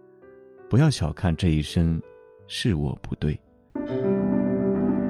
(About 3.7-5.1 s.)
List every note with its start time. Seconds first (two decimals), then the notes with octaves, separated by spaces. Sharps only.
3.75 D4
3.89 C3
4.04 G3
4.18 E2
4.32 D4
4.46 C3
4.60 G3
4.75 E2
4.89 D4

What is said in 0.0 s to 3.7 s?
不要小看这一声“是我不对”，